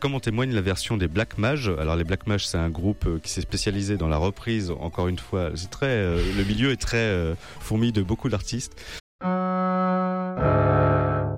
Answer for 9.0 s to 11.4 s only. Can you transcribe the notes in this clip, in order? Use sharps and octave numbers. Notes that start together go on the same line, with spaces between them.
F#3
D2 G#2